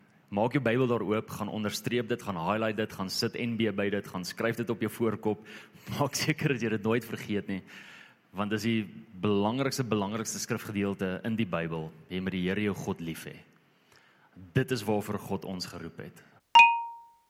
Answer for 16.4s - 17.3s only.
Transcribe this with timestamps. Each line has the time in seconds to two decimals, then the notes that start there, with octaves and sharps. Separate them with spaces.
16.55 A#5 D#7